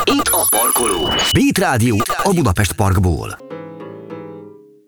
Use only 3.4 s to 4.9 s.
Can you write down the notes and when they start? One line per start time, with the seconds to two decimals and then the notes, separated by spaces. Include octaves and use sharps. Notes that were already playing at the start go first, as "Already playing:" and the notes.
Already playing: C#3 C4
3.50 G#2 E3
3.80 A2 G3
4.10 G#2 E3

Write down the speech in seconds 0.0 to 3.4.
Itt a Parkoló. Beat Radio a Budapest Parkból.